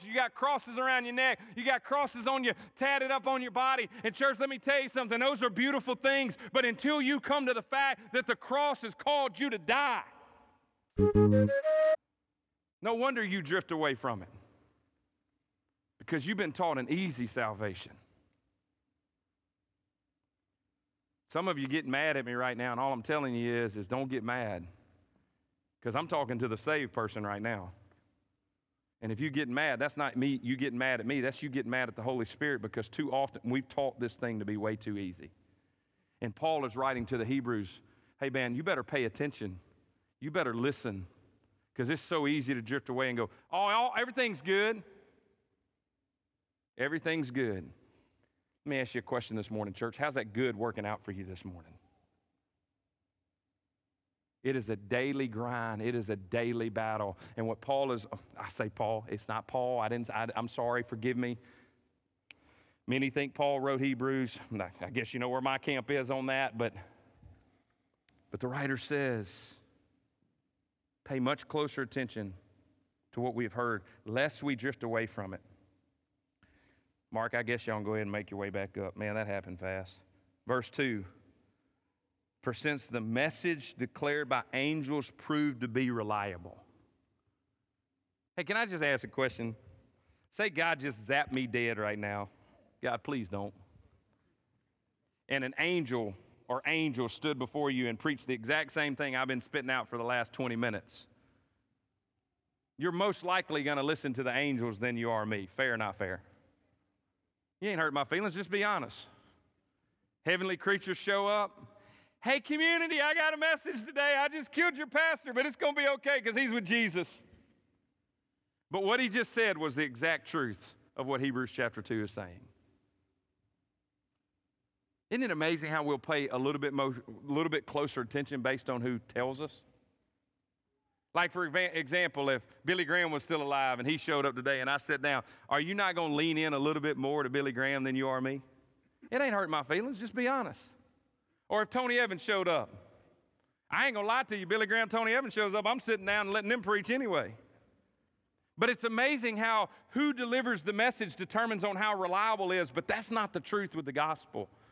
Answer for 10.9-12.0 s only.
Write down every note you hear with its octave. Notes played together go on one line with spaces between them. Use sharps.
G2 G#4
G#2 G#4
C5
C#5
D#5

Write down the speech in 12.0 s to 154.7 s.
no wonder you drift away from it because you've been taught an easy salvation. Some of you get mad at me right now, and all I'm telling you is, is don't get mad because I'm talking to the saved person right now. And if you get mad, that's not me, you getting mad at me, that's you getting mad at the Holy Spirit because too often we've taught this thing to be way too easy. And Paul is writing to the Hebrews, hey man, you better pay attention. You better listen because it's so easy to drift away and go, oh, everything's good. Everything's good. Let me ask you a question this morning, church. How's that good working out for you this morning? It is a daily grind. It is a daily battle. And what Paul is, I say Paul, it's not Paul. I didn't, I, I'm sorry, forgive me. Many think Paul wrote Hebrews. I guess you know where my camp is on that, but, but the writer says, pay much closer attention to what we've heard, lest we drift away from it. Mark, I guess y'all can go ahead and make your way back up. Man, that happened fast. Verse 2 For since the message declared by angels proved to be reliable. Hey, can I just ask a question? Say God just zapped me dead right now. God, please don't. And an angel or angel stood before you and preached the exact same thing I've been spitting out for the last 20 minutes, you're most likely going to listen to the angels than you are me. Fair or not fair? You ain't hurt my feelings, just be honest. Heavenly creatures show up. Hey, community, I got a message today. I just killed your pastor, but it's going to be okay because he's with Jesus. But what he just said was the exact truth of what Hebrews chapter 2 is saying. Isn't it amazing how we'll pay a little bit, mo- little bit closer attention based on who tells us? Like, for example, if Billy Graham was still alive and he showed up today and I sat down, are you not going to lean in a little bit more to Billy Graham than you are me? It ain't hurt my feelings, just be honest. Or if Tony Evans showed up, I ain't to lie to you, Billy Graham, Tony Evans shows up, I'm sitting down and letting them preach anyway. But it's amazing how who delivers the message determines on how reliable is, but that's not the truth with the gospel.